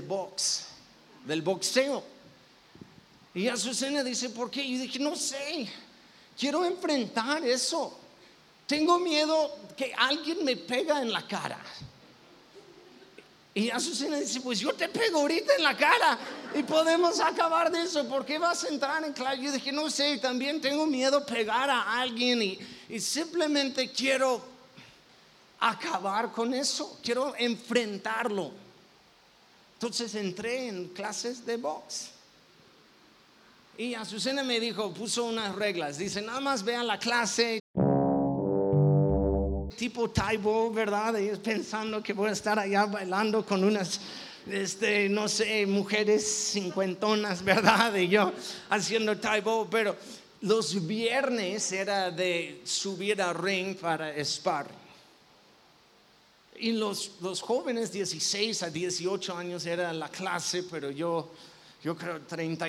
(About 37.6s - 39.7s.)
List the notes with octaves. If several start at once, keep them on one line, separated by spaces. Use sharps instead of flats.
C#2 C#3 F#3
G2
D3
C#2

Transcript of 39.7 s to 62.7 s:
tipo Taibo, ¿verdad? Y pensando que voy a estar allá bailando con unas, este, no sé, mujeres cincuentonas, ¿verdad? Y yo haciendo Taibo, pero los viernes era de subir a ring para sparring. Y los, los jóvenes 16 a 18 años era la clase, pero yo, yo creo treinta